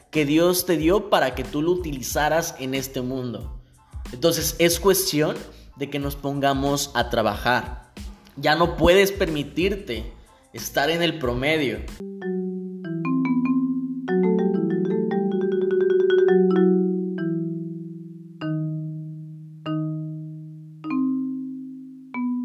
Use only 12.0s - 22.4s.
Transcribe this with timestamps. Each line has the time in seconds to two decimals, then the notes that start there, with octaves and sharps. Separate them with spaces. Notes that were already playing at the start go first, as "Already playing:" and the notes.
Already playing: G3 G4
12.22 F#3 F#4
12.84 E3 E4
13.05 C4
13.25 B3
13.46 C4
14.08 F#3 F#4
14.23 A3 A4
14.39 G3 G4
14.54 E3 E4
14.70 F#3 F#4
14.85 G4
14.90 A3 A4
15.11 G3 G4
15.32 F#4
15.41 G4
15.52 F#4
15.62 G4
15.71 F#4
15.81 G4
15.90 F#4
16.00 G4
16.10 F#4
16.18 G4
16.28 F#3 F#4
16.51 E4
16.56 F#3 F#4
17.18 E3 E4
18.41 D#3 D#4
19.66 D#3 D#4
20.84 D#4
20.90 C4
22.14 B3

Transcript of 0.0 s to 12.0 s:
que Dios te dio para que tú lo utilizaras en este mundo. Entonces es cuestión de que nos pongamos a trabajar. Ya no puedes permitirte estar en el promedio.